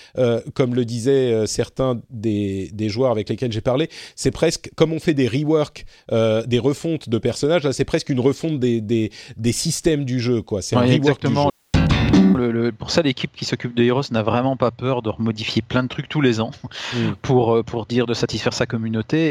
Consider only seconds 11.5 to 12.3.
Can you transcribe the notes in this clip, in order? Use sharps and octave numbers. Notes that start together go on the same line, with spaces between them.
G#1 F2 G#2
G#1 D2 A#2 C#3
F#3 G#3 C4 D4